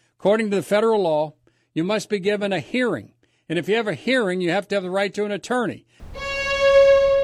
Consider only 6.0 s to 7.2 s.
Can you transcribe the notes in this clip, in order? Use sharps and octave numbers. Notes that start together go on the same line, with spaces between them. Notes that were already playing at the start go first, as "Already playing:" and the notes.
C#5